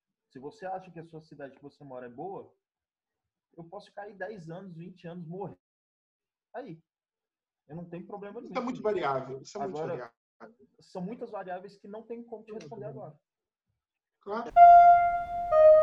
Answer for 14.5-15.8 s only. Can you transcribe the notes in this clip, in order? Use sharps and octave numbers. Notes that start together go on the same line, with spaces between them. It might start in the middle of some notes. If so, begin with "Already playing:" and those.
F5
D#5